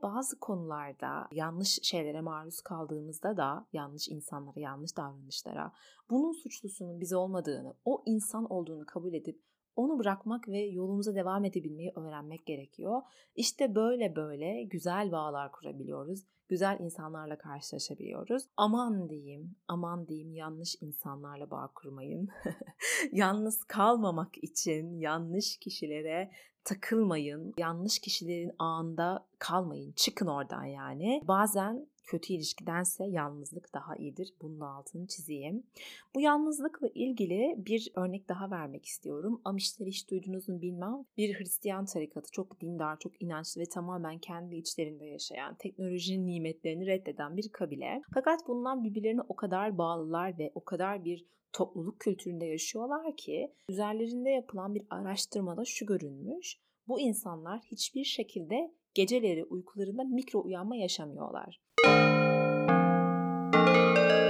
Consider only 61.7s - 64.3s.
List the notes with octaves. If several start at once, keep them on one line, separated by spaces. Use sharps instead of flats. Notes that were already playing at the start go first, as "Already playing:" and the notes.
A#4
D#3 A3 D4 C5
F3 C4
F3 A#3 D4 A4
C5
A#4
D5
D#5